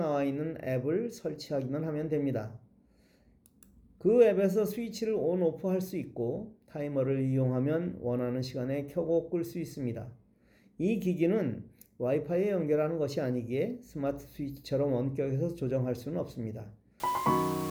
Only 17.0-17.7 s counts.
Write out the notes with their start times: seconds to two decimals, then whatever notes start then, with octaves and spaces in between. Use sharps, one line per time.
17.03 B5
17.15 C6
17.26 F#2 D#3 F#3 B5 C#6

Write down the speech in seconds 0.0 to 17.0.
나와 있는 앱을 설치하기만 하면 됩니다. 그 앱에서 스위치를 온, 오프 할수 있고 타이머를 이용하면 원하는 시간에 켜고 끌수 있습니다. 이 기기는 와이파이에 연결하는 것이 아니기에 스마트 스위치처럼 원격에서 조정할 수는 없습니다.